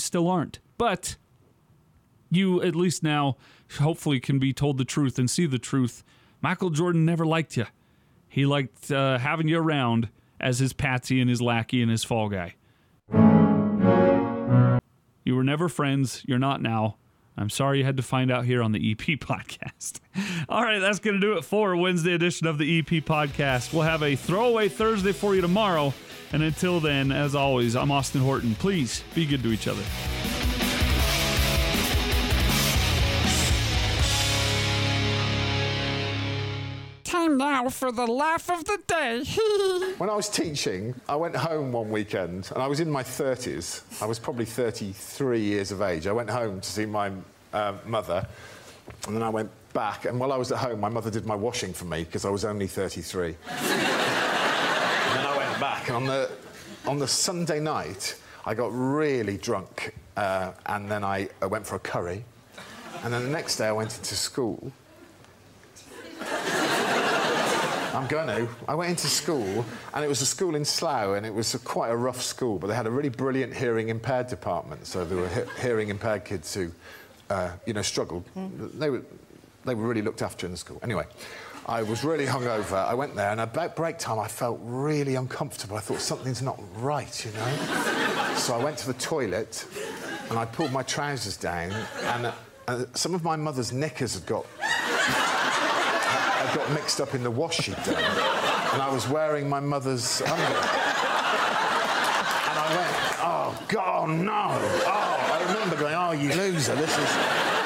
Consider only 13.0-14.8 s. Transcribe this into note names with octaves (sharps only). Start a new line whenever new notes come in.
G#2 E3 A3 C#4
A#2 F#3 A#3 C#4
B2 F#3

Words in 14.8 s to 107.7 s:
You were never friends. You're not now. I'm sorry you had to find out here on the EP podcast. All right, that's going to do it for Wednesday edition of the EP podcast. We'll have a throwaway Thursday for you tomorrow. And until then, as always, I'm Austin Horton. Please be good to each other. Now for the laugh of the day. When I was teaching, I went home one weekend and I was in my 30s. I was probably 33 years of age. I went home to see my uh, mother and then I went back. And while I was at home, my mother did my washing for me because I was only 33. and then I went back. And on the, on the Sunday night, I got really drunk uh, and then I, I went for a curry. And then the next day, I went into school. I'm going to. I went into school, and it was a school in Slough, and it was a, quite a rough school, but they had a really brilliant hearing impaired department. So there were he- hearing impaired kids who, uh, you know, struggled. They were, they were really looked after in the school. Anyway, I was really hungover. I went there, and about break time, I felt really uncomfortable. I thought something's not right, you know. so I went to the toilet, and I pulled my trousers down, and uh, some of my mother's knickers had got got mixed up in the wash she'd done. And I was wearing my mother's underwear. And I went, oh, God, no. Oh, I remember going, oh, you loser, this is